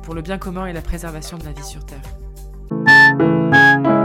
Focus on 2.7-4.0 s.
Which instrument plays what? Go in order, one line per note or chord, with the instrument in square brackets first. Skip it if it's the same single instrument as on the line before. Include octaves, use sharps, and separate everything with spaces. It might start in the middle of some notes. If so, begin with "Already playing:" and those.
Already playing: [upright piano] C#3 E3 A3
[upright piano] C#3 [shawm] A5
[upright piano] E3 A3
[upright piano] C#3 [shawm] G#5
[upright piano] G#3 C#4 E4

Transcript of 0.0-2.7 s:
pour le bien commun et la préservation de la vie sur Terre.